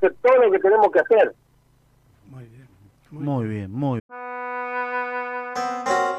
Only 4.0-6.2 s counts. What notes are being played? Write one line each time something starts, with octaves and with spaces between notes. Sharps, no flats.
B3
B3 C4
C4 C#4 F#4 A#4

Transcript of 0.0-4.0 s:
hacer todo lo que tenemos que hacer. Muy bien. Muy bien, muy